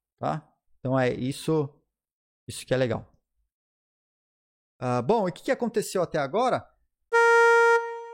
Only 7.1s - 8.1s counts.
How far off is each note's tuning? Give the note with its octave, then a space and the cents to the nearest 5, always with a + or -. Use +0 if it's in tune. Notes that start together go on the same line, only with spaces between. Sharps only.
A#4 +0